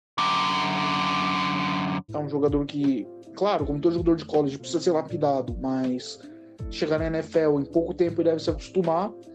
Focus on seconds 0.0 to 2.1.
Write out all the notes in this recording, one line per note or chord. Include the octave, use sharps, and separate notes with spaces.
F#2 D3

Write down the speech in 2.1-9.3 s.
É um jogador que, claro, como todo jogador de college, precisa ser lapidado, mas chegar na NFL em pouco tempo ele deve se acostumar